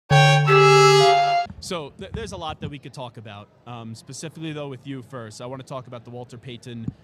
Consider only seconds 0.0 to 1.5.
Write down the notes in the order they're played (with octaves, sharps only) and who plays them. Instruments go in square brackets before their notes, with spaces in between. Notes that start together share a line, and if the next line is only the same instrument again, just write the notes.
[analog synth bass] D3 [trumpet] C#5 [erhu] G5
[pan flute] G4 [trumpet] G#4 [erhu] E6
[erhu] F5